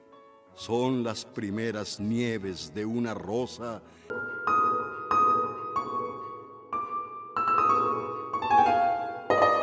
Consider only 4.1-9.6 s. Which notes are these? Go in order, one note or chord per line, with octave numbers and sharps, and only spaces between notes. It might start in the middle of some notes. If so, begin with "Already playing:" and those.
Already playing: F6
D#6
D#6
C#6
D6
E6
E6
D#6
C#6
C#6
A5
G#5
G5
F5
D#5
D5
D#5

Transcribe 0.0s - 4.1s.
Son las primeras nieves de una rosa